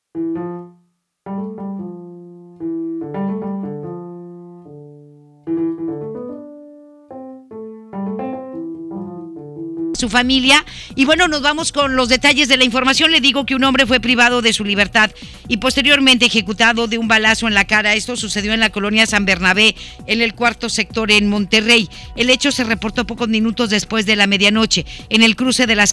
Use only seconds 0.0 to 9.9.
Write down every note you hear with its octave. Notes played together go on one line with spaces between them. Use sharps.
E3
F3
G3
A3
G3
F3
E3
D3
G3
A3
G3
D3
F3
D3
E3
E3
E3
D3
A3
B3
D4
C4
A3
G3
A3
C4
C4
E3
E3
G3
F3
F3
E3
D3
E3
E3